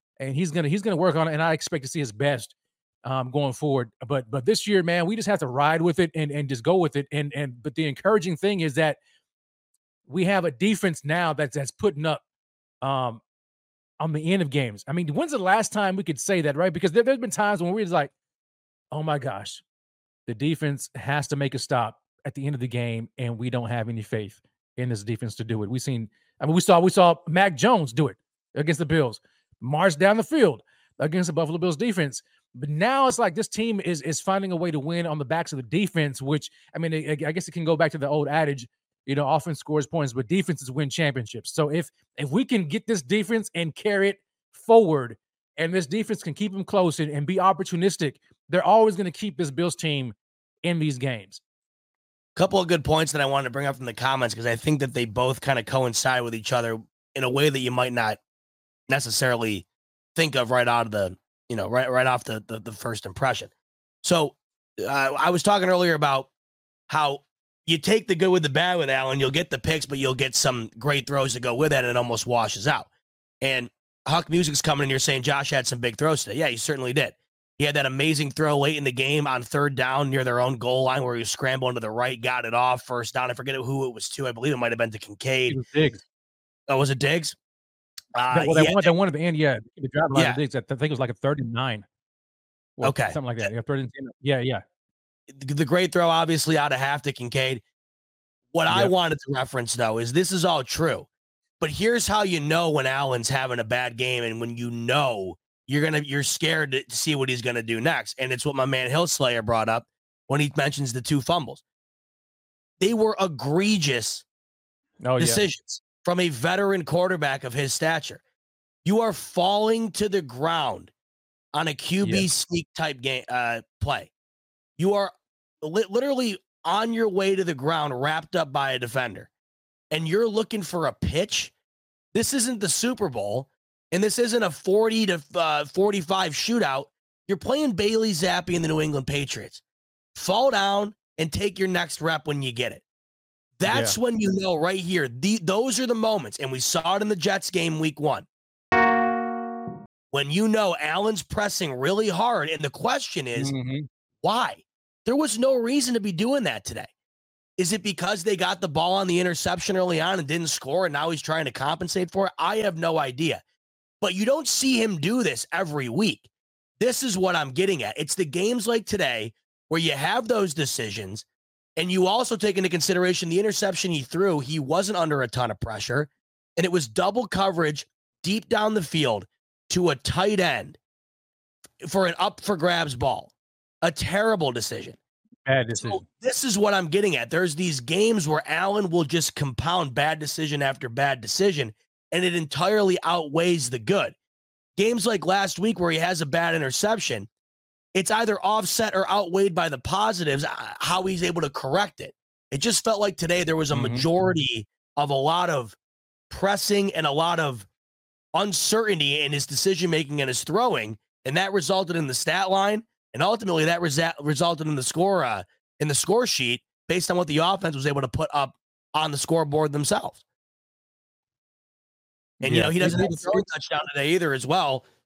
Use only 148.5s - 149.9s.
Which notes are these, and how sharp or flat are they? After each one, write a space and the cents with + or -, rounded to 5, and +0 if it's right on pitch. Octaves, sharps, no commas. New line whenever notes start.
A#3 +0 F#4 +0